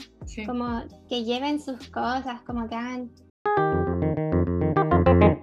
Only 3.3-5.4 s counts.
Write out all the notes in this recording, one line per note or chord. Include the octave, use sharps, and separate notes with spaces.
G#4
D#3 G4
F2
F2
D#3
D#3
F2
F2
D#3
D#3 G4
F2 F4
F2 C4
D#3 G#3